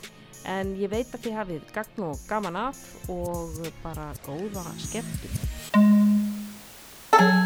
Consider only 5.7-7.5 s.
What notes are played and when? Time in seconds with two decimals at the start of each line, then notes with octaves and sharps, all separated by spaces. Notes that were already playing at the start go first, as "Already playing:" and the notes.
5.74 G#3
7.13 A4
7.18 F#3 G#4